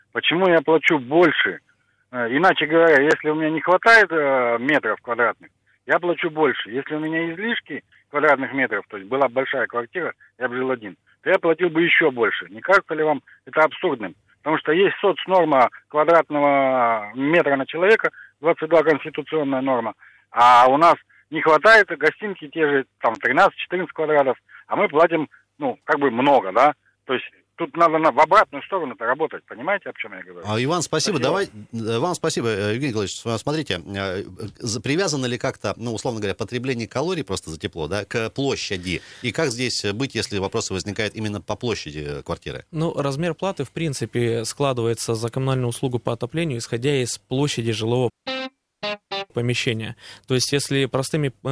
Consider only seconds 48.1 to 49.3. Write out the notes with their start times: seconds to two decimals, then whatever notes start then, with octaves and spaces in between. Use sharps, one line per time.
48.28 C4
48.83 G#3
49.12 G3